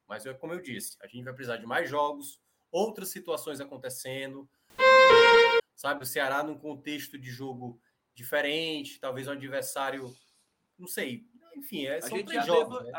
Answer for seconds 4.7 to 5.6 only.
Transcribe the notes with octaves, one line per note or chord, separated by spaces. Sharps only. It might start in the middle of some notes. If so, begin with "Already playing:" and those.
C5
A#4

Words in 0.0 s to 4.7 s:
Mas é como eu disse, a gente vai precisar de mais jogos, outras situações acontecendo,